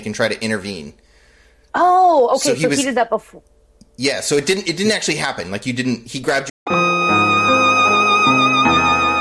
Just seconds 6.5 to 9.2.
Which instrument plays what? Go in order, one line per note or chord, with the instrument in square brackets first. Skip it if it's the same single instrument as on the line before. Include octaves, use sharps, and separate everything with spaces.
[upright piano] F3 [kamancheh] D#6
[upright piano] G#2
C4
G#3
C3
E2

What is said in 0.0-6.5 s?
they can try to intervene. Oh, okay. so So he he, did that before. Yeah, so it didn't it didn't actually happen. Like you didn't. He grabbed